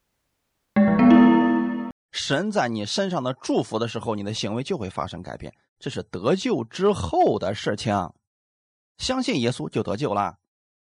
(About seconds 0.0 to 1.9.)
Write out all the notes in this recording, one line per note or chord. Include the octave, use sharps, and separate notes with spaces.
G#3
F3
B3
E4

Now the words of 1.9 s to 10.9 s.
神在你身上的祝福的时候，你的行为就会发生改变。这是得救之后的事情。相信耶稣就得救了。